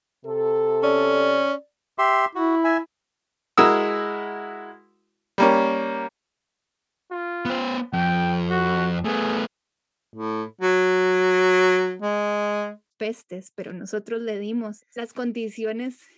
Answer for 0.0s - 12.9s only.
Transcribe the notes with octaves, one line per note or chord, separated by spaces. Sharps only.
C3 A4
C#4 D5
G4 E5 C6
E4 F#4
E5 G#5
G#3 E4 F#4 A#4 D#6 E6
G3 A#3 C#4
F4
B3 C5
F2 G5
F#4
A3 B3 G#4
A2
F#3
G#3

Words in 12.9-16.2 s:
pestes, pero nosotros le dimos las condiciones